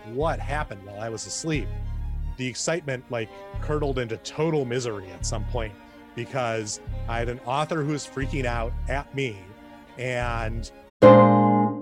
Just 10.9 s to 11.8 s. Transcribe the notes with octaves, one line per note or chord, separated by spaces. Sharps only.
A#2 G#3 D4 C5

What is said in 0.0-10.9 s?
what happened while I was asleep? The excitement like curdled into total misery at some point because I had an author who was freaking out at me and